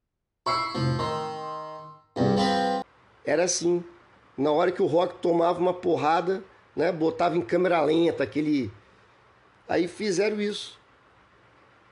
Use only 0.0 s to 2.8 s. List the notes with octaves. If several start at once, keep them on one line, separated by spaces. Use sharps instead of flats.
E4 C#6 E6 C7
F1 A2 F3
D#3 C6
C2 G2 G3 G#4
F3 C4 B4